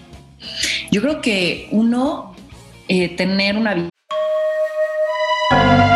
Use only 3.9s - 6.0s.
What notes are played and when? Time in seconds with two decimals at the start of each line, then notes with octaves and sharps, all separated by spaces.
4.11 D#5 C#6
5.05 B5
5.51 G1 D3 B3 C4 C#5 F5